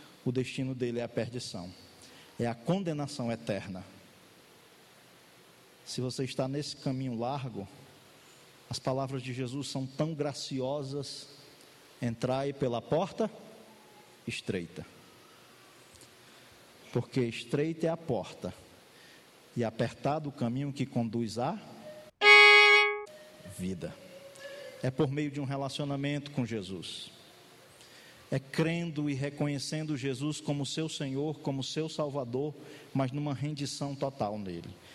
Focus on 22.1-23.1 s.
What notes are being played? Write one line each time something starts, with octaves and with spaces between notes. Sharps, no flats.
G#4 C#6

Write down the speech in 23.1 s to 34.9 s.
vida. É por meio de um relacionamento com Jesus é crendo e reconhecendo Jesus como seu Senhor, como seu Salvador, mas numa rendição total nele,